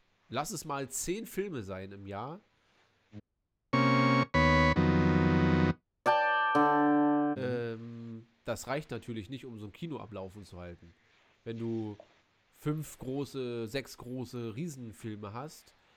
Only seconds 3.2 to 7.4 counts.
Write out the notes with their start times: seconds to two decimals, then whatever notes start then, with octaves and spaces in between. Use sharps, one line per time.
3.73 C3 A#3 C#4 C#6
4.34 D#2 B3 C#5 B5
4.76 F2 D#3 F#3 B3
6.06 D5 G5 A5
6.55 D3